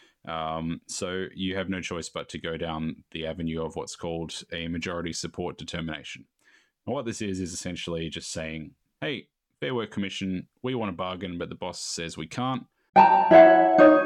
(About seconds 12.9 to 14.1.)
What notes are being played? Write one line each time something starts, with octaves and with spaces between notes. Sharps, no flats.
G5 A5 A#5
E4 C#5 E5 F#5
D#4 C#5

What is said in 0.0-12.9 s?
Um, so you have no choice but to go down the avenue of what's called a majority support determination. And what this is is essentially just saying, "Hey, Fair Work Commission, we want to bargain, but the boss says we can't.